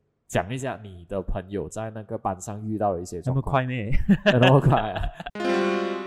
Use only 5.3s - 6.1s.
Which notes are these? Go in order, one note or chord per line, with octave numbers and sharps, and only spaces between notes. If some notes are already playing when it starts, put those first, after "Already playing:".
G3 G#3 C4 F4 F#4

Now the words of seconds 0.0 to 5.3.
讲一下你的朋友在那个班上遇到的一些状况。快咩？有 那么快啊？